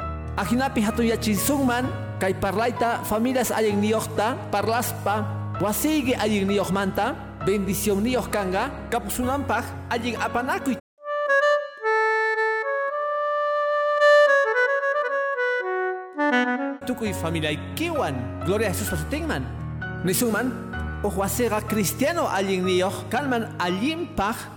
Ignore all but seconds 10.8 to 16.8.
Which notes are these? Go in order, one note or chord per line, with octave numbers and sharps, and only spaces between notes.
D5
C#5
D5
A4
A4
C#5
D5
D5
C#5
A4
B4
C#5
C#5
D5
B4
C#5
B4
F#4
D4
B3
B3
C#4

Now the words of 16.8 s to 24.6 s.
tukuy familia kiwan, gloria a Jesús pasutingman. Nisungman, wasiga cristiano allin niyoh kalman allinpaj